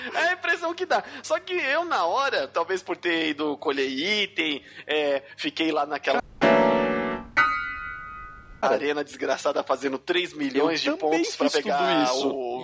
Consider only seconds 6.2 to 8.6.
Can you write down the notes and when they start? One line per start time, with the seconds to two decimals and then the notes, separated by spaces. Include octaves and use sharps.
6.41 E3 F#3 A3 A#3 C#4 D4
7.37 D#6 F6 F#6 B6 C#7